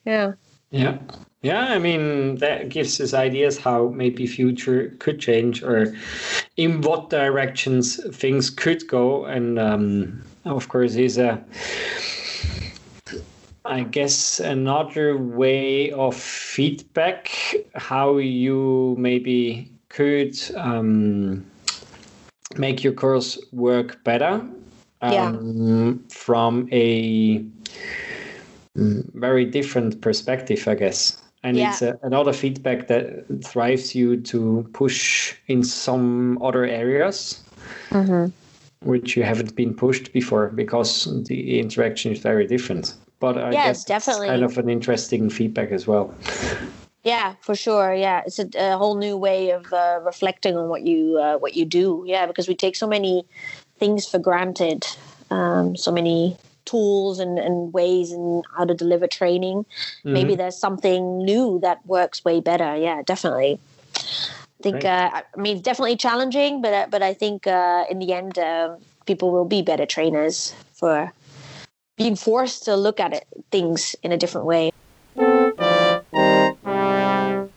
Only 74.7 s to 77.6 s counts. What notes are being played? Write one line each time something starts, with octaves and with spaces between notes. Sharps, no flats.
B3 C4 A4
D2 E3 F3 G3 D5
D#3 G3 C4 C5 A#5
G#2 C3 G3